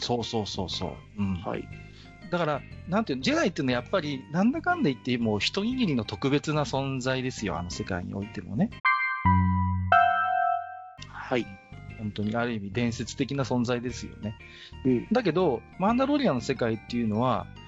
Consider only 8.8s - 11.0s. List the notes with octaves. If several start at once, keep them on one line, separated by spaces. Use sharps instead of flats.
C6 D6 G6 C7
F#2 B5
F5 F#5 E6 G6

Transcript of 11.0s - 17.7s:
はい。本当にある意味伝説的な存在ですよね。うん。だけど、マンダロリアンの世界っていうのは、